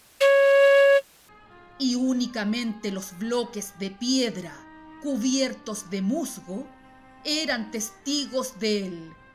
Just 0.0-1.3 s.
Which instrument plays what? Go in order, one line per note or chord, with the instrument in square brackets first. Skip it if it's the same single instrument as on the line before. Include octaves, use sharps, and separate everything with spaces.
[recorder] C#5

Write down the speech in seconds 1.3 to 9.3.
y únicamente los bloques de piedra cubiertos de musgo eran testigos del,